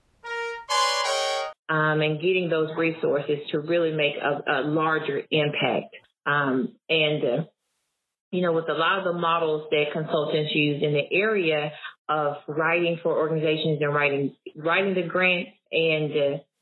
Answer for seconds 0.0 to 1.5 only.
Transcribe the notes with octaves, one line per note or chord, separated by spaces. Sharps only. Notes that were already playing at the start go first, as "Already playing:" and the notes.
A#4
B4 C#5 D5 G#5 C6
G#4 A#4 C#5 D#5 F#5 G5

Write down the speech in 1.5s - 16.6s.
um, and getting those resources to really make a, a larger impact. Um, and uh, you know, with a lot of the models that consultants use in the area of writing for organizations and writing writing the grants and uh,